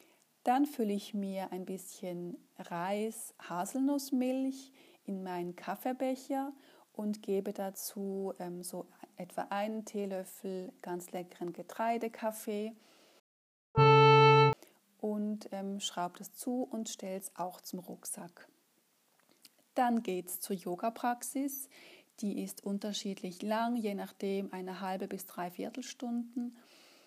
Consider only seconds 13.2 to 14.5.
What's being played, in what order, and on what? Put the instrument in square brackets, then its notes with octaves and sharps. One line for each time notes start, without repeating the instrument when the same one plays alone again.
[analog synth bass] C#3 [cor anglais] A4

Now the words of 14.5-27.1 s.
und ähm, schraube das zu und stelle es auch zum Rucksack. Dann geht es zur Yoga-Praxis. Die ist unterschiedlich lang, je nachdem eine halbe bis dreiviertel Stunden.